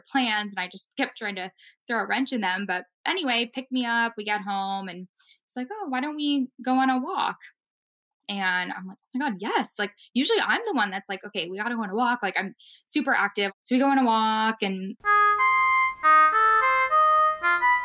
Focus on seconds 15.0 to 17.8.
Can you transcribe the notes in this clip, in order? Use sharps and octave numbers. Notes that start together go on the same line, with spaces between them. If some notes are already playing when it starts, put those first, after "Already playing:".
G#4
C6
D#4
A4
C5
D#5
F4
B5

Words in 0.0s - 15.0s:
plans, and I just kept trying to throw a wrench in them. But anyway, picked me up. We got home, and it's like, oh, why don't we go on a walk? And I'm like, oh my God, yes. Like, usually I'm the one that's like, okay, we got to go on a walk. Like, I'm super active. So we go on a walk and